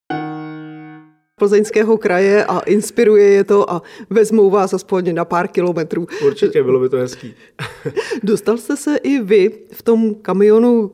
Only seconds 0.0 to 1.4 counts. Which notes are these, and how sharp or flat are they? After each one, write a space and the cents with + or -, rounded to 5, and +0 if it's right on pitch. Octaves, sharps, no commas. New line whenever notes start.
D#3 +0 F#5 +0